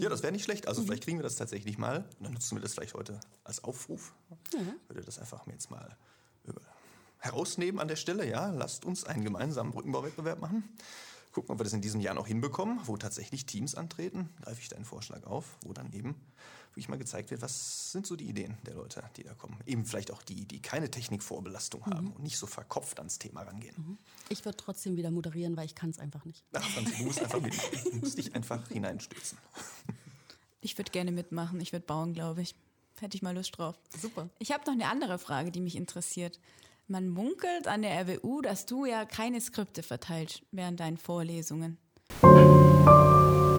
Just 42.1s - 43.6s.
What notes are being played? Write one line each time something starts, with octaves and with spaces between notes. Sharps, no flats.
F#2 D3 F3 A3 C#4 C5 C6
D5 D6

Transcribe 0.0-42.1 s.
Ja, das wäre nicht schlecht. Also mhm. vielleicht kriegen wir das tatsächlich mal. dann nutzen wir das vielleicht heute als Aufruf. Mhm. Würde das einfach mir jetzt mal über herausnehmen an der Stelle. Ja, lasst uns einen gemeinsamen Brückenbauwettbewerb machen. Gucken, ob wir das in diesem Jahr noch hinbekommen, wo tatsächlich Teams antreten. Greife ich deinen Vorschlag auf, wo dann eben wirklich mal gezeigt wird, was sind so die Ideen der Leute, die da kommen. Eben vielleicht auch die, die keine Technikvorbelastung mhm. haben und nicht so verkopft ans Thema rangehen. Mhm. Ich würde trotzdem wieder moderieren, weil ich kann es einfach nicht. Ach, du musst einfach mitmachen. Du musst dich einfach hineinstürzen. Ich würde gerne mitmachen. Ich würde bauen, glaube ich. Hätte ich mal Lust drauf. Super. Ich habe noch eine andere Frage, die mich interessiert. Man munkelt an der RWU, dass du ja keine Skripte verteilst während deinen Vorlesungen.